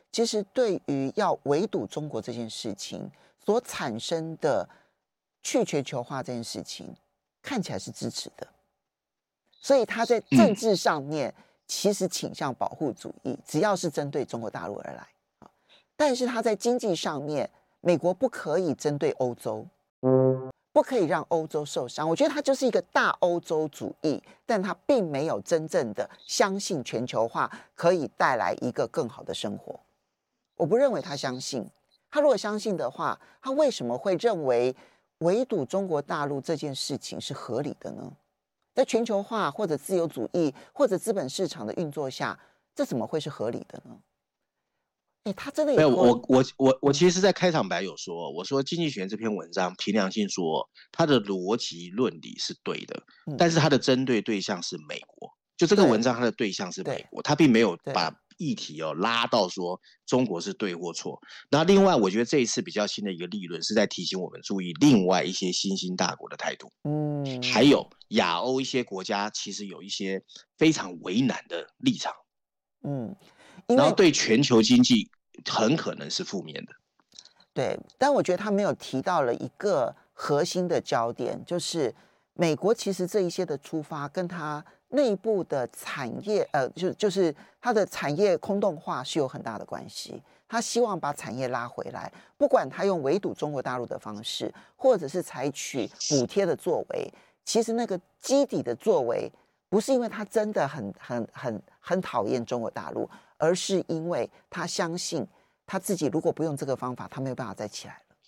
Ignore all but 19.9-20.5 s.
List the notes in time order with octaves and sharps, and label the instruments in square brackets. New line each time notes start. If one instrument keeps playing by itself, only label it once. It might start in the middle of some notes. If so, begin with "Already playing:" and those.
[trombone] C3